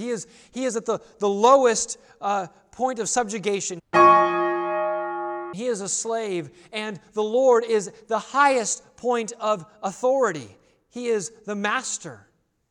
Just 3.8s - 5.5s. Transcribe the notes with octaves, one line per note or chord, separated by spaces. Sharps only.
F3 D#5 G#5 C#6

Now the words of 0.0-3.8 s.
He is, he is at the, the lowest uh, point of subjugation.